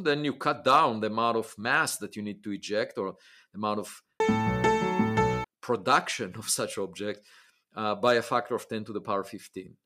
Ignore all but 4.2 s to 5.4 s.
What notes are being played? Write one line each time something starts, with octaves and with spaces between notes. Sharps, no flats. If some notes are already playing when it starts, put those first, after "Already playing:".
Already playing: A4
A2
B1
A3 A4
F#3
A2
B1 A4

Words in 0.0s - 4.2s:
Then you cut down the amount of mass that you need to eject or the amount of